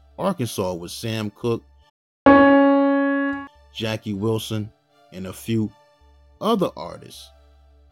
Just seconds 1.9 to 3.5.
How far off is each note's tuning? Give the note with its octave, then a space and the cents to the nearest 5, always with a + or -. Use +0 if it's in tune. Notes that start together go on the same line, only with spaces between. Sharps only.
C#4 +5